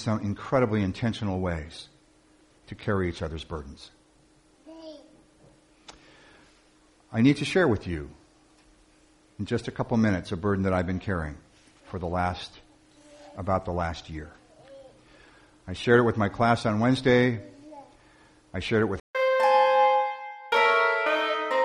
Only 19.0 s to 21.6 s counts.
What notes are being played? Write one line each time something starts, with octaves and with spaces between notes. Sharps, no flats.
C5
G#5 A5
A4 A#4 C#5 E5
D#4
C4 A#5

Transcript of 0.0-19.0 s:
some incredibly intentional ways to carry each other's burdens. I need to share with you in just a couple minutes a burden that I've been carrying for the last, about the last year. I shared it with my class on Wednesday. I shared it with